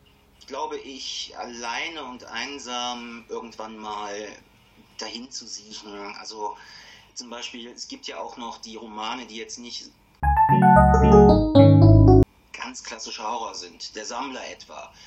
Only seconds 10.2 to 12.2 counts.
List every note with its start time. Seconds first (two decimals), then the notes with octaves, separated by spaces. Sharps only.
10.23 C#2 G#5
10.37 A5
10.49 C#3 F#3 A3 A5
10.62 F#5
10.76 C#2 D#5
10.94 A4
11.02 C#3 F#3 A3
11.12 G#4
11.29 G#1 D#4
11.55 G#2 D#3 C#4
11.82 G#1 E4
12.08 F#4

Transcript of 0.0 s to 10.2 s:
glaube ich, alleine und einsam irgendwann mal dahin zu siechen. Also zum Beispiel, es gibt ja auch noch die Romane, die jetzt nicht